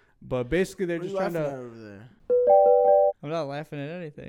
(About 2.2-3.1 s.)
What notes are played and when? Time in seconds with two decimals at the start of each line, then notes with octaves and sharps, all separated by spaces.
2.30 B4
2.47 D5 G5
2.66 B4
2.85 D5 G5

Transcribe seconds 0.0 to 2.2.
But basically, they're What are just you trying laughing to. at over there?